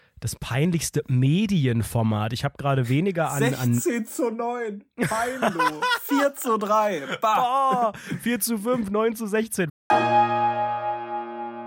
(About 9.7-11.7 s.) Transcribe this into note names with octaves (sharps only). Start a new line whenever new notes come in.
A#2 D#5 G#5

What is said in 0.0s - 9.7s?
das peinlichste Medienformat. Ich habe gerade weniger an, an 16 zu 9. Peinlo. 4 zu 3. Bah. Oh, 4 zu 5, 9 zu 16.